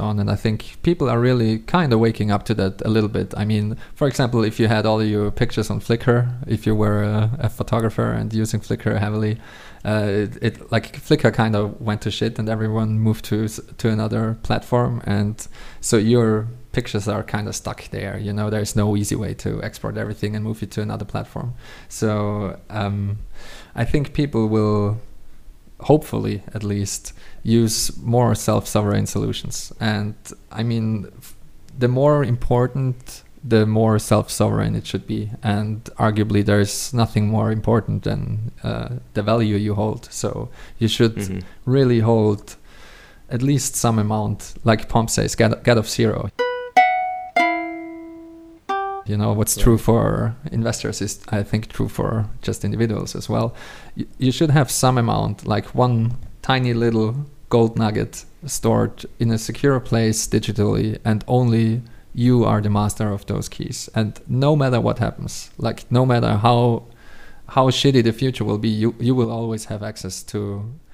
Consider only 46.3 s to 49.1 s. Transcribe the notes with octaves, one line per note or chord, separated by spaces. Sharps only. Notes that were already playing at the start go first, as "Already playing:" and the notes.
B4
E5 F#5
E4 F5
G4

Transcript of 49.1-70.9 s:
You know what's true for investors is i think true for just individuals as well. You should have some amount like one tiny little gold nugget stored in a secure place digitally and only you are the master of those keys. And no matter what happens like no matter how how shitty the future will be you you will always have access to